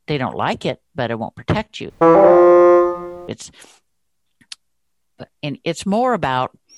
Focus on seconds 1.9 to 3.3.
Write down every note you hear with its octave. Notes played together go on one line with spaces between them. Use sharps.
E3
G3
F3